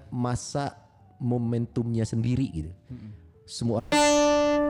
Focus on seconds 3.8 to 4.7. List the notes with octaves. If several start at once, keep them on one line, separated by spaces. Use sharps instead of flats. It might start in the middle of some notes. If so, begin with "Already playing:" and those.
D4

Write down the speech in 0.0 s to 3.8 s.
masa momentumnya sendiri gitu. Semua